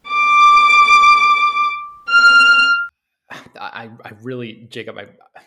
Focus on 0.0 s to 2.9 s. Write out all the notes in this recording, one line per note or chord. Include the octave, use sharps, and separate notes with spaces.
D6
F6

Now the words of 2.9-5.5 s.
I, I really, Jacob, I,